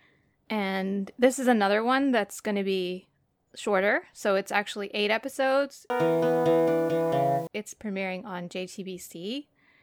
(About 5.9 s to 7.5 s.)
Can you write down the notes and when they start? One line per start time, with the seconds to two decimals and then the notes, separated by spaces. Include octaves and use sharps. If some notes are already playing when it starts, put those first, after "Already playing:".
Already playing: B3 A#4
6.00 E3
6.22 B3
6.46 E3
6.67 D4
6.90 E3
7.12 C#3